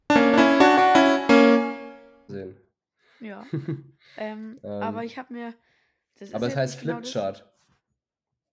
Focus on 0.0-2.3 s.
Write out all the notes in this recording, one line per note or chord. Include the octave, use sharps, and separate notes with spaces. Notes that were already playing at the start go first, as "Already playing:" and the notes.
D4
A#3 C#4
D4
C#4 E4
D4 F#4
D4 F#4
C#4 E4
A#3 C#4